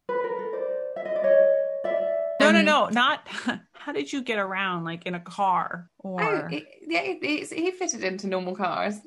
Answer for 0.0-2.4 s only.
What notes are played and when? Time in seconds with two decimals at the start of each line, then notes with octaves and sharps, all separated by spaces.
0.09 B4
0.24 A#4
0.39 A4
0.53 C5 D5
0.96 E5
1.05 D#5
1.16 D5
1.24 C#5 D#5
1.84 D5 E5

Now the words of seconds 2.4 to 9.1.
no, no, no, not. How did you get around, like in a car or? Oh, it, yeah, it, it, he fitted into normal cars.